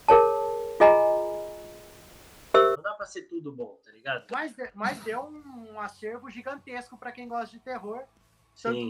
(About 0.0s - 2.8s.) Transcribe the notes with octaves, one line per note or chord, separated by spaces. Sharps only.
G#4 A#4 C#5 A5
F4 G#4 D#5 G#5 A#5 B5
G4 A#4 C5 E5 E6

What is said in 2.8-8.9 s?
Não dá pra ser tudo bom, tá ligado? Mas, mas deu um, um acervo gigantesco para quem gosta de terror, tanto Sim.